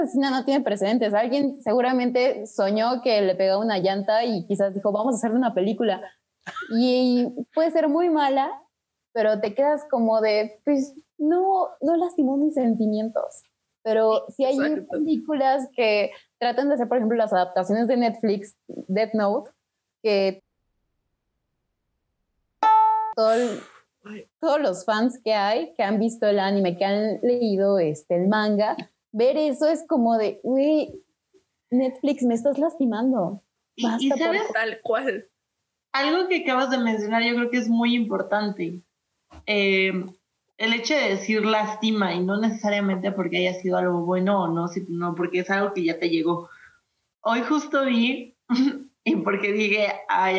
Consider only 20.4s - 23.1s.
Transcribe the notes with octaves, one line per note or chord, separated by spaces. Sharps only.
A4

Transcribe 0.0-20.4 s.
asesina no tiene precedentes. Alguien seguramente soñó que le pegó una llanta y quizás dijo, vamos a hacer una película. Y puede ser muy mala, pero te quedas como de, pues no, no lastimó mis sentimientos. Pero si hay películas que tratan de hacer, por ejemplo, las adaptaciones de Netflix, Death Note, que